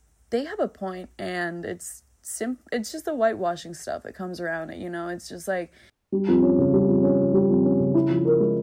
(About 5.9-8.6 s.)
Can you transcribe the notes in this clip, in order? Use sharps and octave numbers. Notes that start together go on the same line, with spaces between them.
G3
F2
C#4
C#3
G3
F2
C#4
C#3
G3
F2
C#4
C#3
E4
F3
A#4
G#3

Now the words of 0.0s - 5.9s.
they have a point and it's sim it's just the whitewashing stuff that comes around it, you know? It's just like